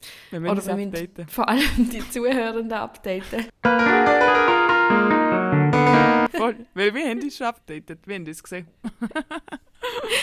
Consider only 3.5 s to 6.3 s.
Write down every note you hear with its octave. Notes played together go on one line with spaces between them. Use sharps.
A#3 B4
A#4
D4 F#4
G#4
D4 D5
B4
G#4
A#4
F4 A#4
F4 A#4
G#3 A#3
D#4
F#3
D3
D3 B3
B3
A#3 D#4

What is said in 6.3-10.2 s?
Voll. Weil wir haben uns schon updated. Wir haben das gesehen.